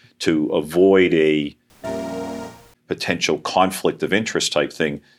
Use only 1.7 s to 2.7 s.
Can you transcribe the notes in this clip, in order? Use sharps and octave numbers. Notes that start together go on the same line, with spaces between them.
F2 A#2 G3 A#3 C#4 A#4 E5